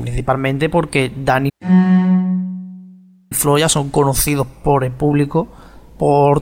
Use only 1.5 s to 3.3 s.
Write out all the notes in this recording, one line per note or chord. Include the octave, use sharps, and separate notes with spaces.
F#3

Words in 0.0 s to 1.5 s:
principalmente porque Danny